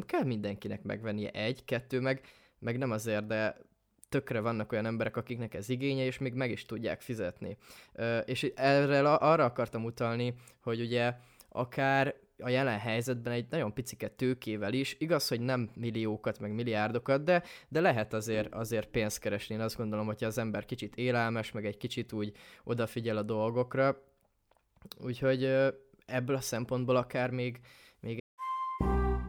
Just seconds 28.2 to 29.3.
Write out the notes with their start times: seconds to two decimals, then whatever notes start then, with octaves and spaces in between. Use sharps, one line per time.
28.40 C6
28.80 B1 G4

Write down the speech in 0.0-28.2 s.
kell mindenkinek megvennie egy, kettő, meg, meg nem azért, de tökre vannak olyan emberek, akiknek ez igénye, és még meg is tudják fizetni. És erre arra akartam utalni, hogy ugye akár a jelen helyzetben egy nagyon picike tőkével is, igaz, hogy nem milliókat, meg milliárdokat, de, de lehet azért, azért pénzt keresni. Én azt gondolom, hogyha az ember kicsit élelmes, meg egy kicsit úgy odafigyel a dolgokra, Úgyhogy ebből a szempontból akár még, még